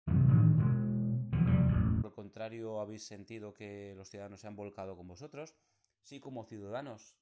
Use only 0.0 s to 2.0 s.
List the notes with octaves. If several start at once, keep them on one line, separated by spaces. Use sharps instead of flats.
F#2 C3 D#3
A2 D#3 E3 D4
B2 G#3
B2 D3 E3 F3
F1 E2 A#2 G3
E1 A1 F#2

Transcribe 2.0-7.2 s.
el contrario habéis sentido que los ciudadanos se han volcado con vosotros, si como ciudadanos